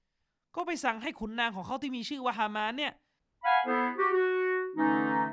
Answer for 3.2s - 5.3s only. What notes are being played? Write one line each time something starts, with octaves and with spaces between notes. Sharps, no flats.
F5 F#5 G#5 B5
B3 E4 A4 C5
F#4 G4
F#4
D3 E3 A3 C#4 D#4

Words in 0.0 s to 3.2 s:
ก็ไปสั่งให้ขุนนางของเขาที่มีชื่อว่าฮามานเนี่ย